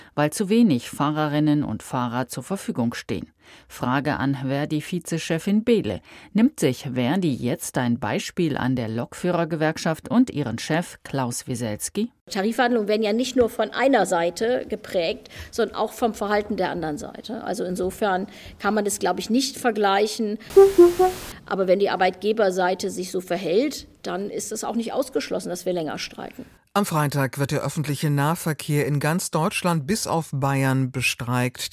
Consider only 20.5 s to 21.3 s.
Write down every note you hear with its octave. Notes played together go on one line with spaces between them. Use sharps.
G4
F4
F#4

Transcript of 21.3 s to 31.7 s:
Aber wenn die Arbeitgeberseite sich so verhält, dann ist es auch nicht ausgeschlossen, dass wir länger streiken. Am Freitag wird der öffentliche Nahverkehr in ganz Deutschland bis auf Bayern bestreikt.